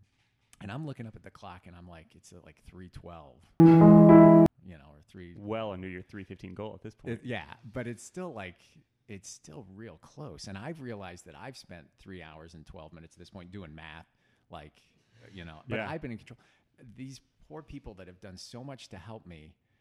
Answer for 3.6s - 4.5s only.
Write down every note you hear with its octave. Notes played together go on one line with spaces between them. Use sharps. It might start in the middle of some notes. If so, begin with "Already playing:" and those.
Already playing: E3
G#3
E4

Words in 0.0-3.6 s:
And I'm looking up at the clock and I'm like, it's at like three twelve,